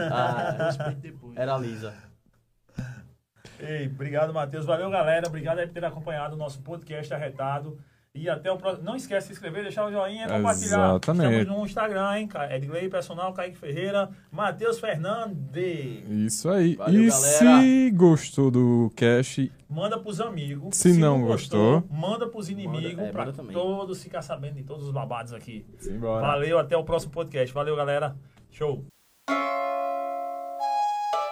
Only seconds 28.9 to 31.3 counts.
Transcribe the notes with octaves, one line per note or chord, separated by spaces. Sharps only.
C#4 F4 E5
G#5
D5 E5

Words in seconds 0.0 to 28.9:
Ah. Era a Lisa. Ei, obrigado, Matheus. Valeu, galera. Obrigado aí por ter acompanhado o nosso podcast arretado. E até o próximo. Não esquece de se inscrever, deixar o joinha, compartilhar. Exatamente. Estamos no Instagram, hein? Ca- Edgley Personal, Kaique Ferreira, Matheus Fernandes. Isso aí. Valeu, e galera. se gostou do cast, Manda pros amigos. Se não gostou, manda pros inimigos Manda- é, pra manda todos ficar sabendo de todos os babados aqui. simbora. Valeu, até o próximo podcast. Valeu, galera. Show.